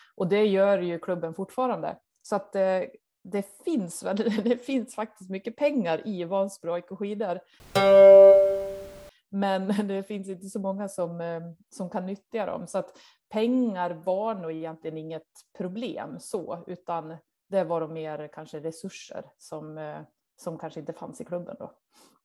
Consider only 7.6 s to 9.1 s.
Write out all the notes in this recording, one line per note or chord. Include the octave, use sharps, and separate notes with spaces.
G3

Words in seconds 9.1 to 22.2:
men det finns inte så många som, eh, som kan nyttja dem. Så att pengar var nog egentligen inget problem så, utan det var nog mer kanske resurser som, eh, som kanske inte fanns i klubben då.